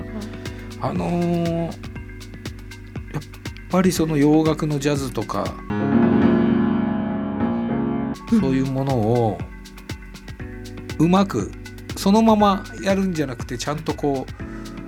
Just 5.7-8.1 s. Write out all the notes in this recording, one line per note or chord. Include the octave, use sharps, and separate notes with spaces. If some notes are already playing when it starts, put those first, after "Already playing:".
Already playing: G#2
C#3
A#1 A#2
F#2
G#2
A#1 A#2
G#2
F#2
G#2
A#1 A#2
C#2 C#3